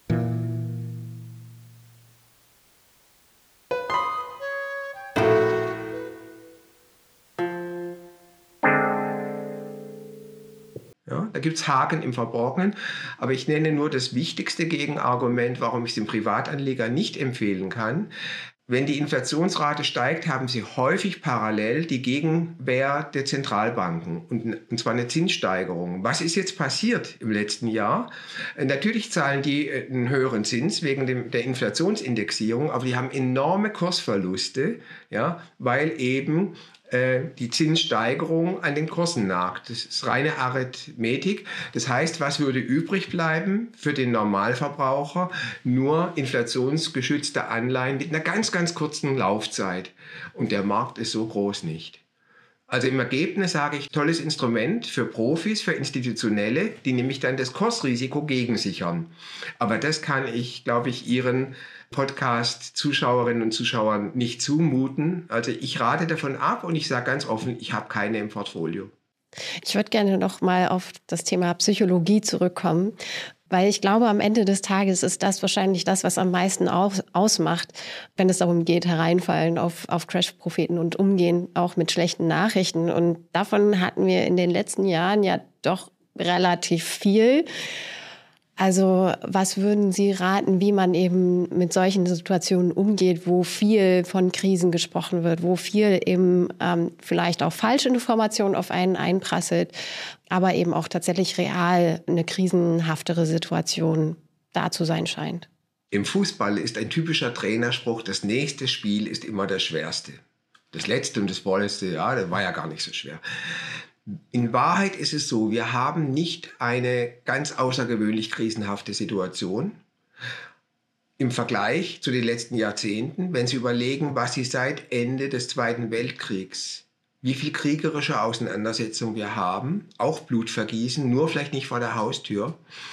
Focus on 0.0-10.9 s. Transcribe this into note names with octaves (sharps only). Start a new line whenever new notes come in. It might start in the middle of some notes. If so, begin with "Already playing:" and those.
A#2 E3
B4
B5 C6 D#6
C#5
G5
A#1 A2 E4 F#4 A4
B4
F3
D3 G#3 C4 D4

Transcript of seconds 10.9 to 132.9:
Ja, da gibt's Haken im Verborgenen, aber ich nenne nur das wichtigste Gegenargument, warum ich es dem Privatanleger nicht empfehlen kann. Wenn die Inflationsrate steigt, haben sie häufig parallel die Gegenwehr der Zentralbanken und, und zwar eine Zinssteigerung. Was ist jetzt passiert im letzten Jahr? Äh, natürlich zahlen die äh, einen höheren Zins wegen dem, der Inflationsindexierung, aber die haben enorme Kursverluste, ja, weil eben die Zinssteigerung an den Kursen nagt. Das ist reine Arithmetik. Das heißt, was würde übrig bleiben für den Normalverbraucher? Nur inflationsgeschützte Anleihen mit einer ganz, ganz kurzen Laufzeit. Und der Markt ist so groß nicht. Also im Ergebnis sage ich, tolles Instrument für Profis, für Institutionelle, die nämlich dann das Kursrisiko gegensichern. Aber das kann ich, glaube ich, Ihren Podcast-Zuschauerinnen und Zuschauern nicht zumuten. Also ich rate davon ab und ich sage ganz offen, ich habe keine im Portfolio. Ich würde gerne noch mal auf das Thema Psychologie zurückkommen, weil ich glaube, am Ende des Tages ist das wahrscheinlich das, was am meisten aus, ausmacht, wenn es darum geht, hereinfallen auf, auf Crash-Propheten und umgehen auch mit schlechten Nachrichten. Und davon hatten wir in den letzten Jahren ja doch relativ viel. Also was würden Sie raten, wie man eben mit solchen Situationen umgeht, wo viel von Krisen gesprochen wird, wo viel eben ähm, vielleicht auch falsche Informationen auf einen einprasselt, aber eben auch tatsächlich real eine krisenhaftere Situation da zu sein scheint? Im Fußball ist ein typischer Trainerspruch, das nächste Spiel ist immer das schwerste. Das letzte und das vorletzte, ja, das war ja gar nicht so schwer. In Wahrheit ist es so, wir haben nicht eine ganz außergewöhnlich krisenhafte Situation. Im Vergleich zu den letzten Jahrzehnten, wenn Sie überlegen, was Sie seit Ende des Zweiten Weltkriegs wie viel kriegerische Auseinandersetzung wir haben, auch Blutvergießen, nur vielleicht nicht vor der Haustür,